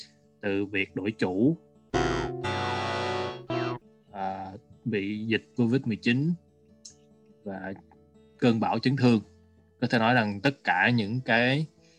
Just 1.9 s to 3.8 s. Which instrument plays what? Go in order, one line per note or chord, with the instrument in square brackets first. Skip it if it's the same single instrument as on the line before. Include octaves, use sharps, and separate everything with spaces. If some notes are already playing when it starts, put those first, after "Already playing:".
[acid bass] A1 [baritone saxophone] E2 [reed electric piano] C3 F4 F#4
[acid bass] G2 [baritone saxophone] B2 [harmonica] F#3 A3 C#5
[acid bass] B2 [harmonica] F#3 G4 E6 [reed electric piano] E4 F4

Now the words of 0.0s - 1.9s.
từ việc đổi chủ